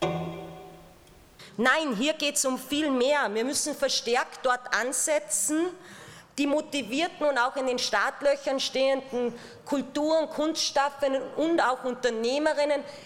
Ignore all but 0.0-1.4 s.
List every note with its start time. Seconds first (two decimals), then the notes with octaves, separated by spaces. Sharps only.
0.02 E2 C4 D4 G4 C#5 F#5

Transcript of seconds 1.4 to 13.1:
Nein, hier geht es um viel mehr. Wir müssen verstärkt dort ansetzen, die motivierten und auch in den Startlöchern stehenden Kultur- und Kunstschaffenden und auch Unternehmerinnen